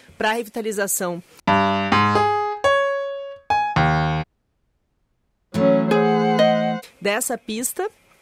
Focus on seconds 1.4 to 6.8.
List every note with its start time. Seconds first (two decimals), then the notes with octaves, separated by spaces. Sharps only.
1.48 G2
1.92 G#2
2.15 G#4
2.64 C#5
3.50 G#5
3.76 D#2
5.54 E3 F#3 A3 C#4
5.91 G#4 C5 F#5
6.39 D#5